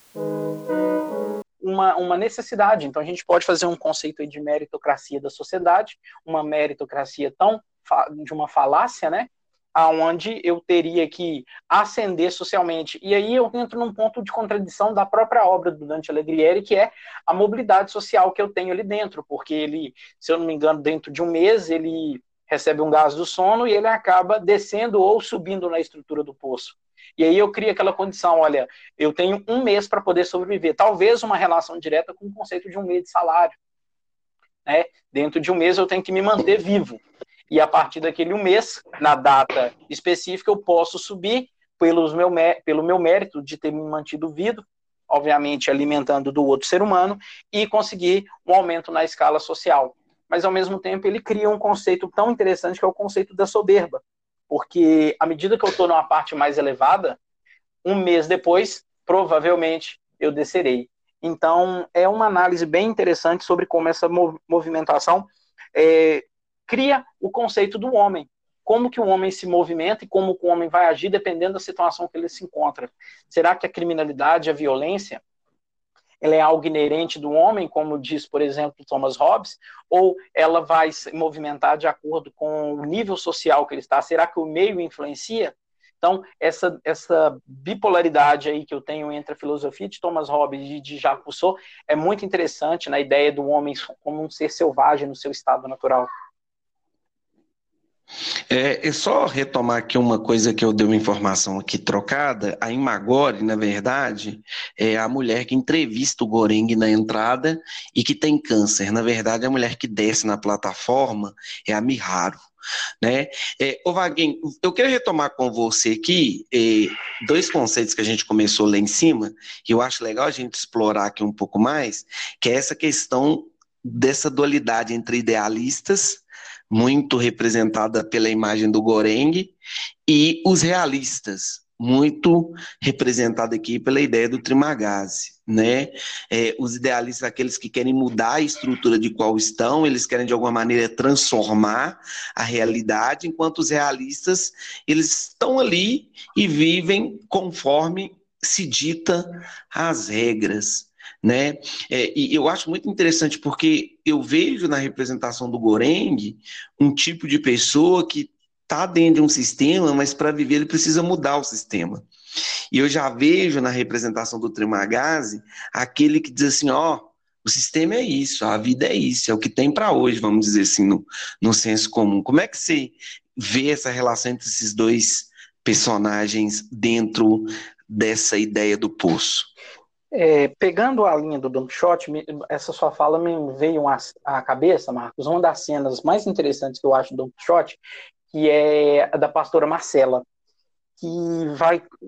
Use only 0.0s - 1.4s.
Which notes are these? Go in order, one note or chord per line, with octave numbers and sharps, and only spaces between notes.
D#3 G#3 B4
F#3 D#4 B4
G#3 A3 C#4